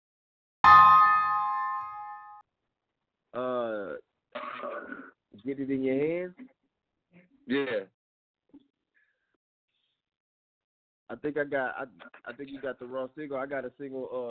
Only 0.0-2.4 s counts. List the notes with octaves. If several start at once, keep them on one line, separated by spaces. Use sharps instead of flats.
G#5 C6 D#6 A6